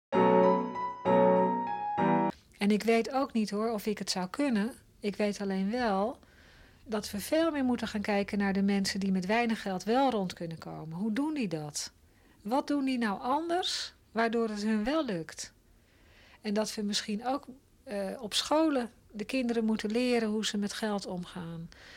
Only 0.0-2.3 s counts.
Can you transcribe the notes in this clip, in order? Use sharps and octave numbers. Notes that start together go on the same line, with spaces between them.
B2 F#3 A3 C#4 A#5
B5
B5
B2 F#3 A3 C#4 A#5
A#5
G#5
E3 G3 B3 A#5